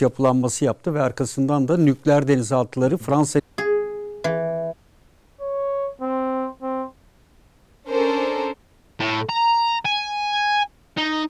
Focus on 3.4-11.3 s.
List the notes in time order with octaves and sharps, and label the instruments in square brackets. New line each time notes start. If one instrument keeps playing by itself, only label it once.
[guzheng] G#4
E3
[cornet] C#5
C4
C4
[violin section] C#4 D4 A4 A#4 C5
[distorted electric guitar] A2
A#5
G#5
D#4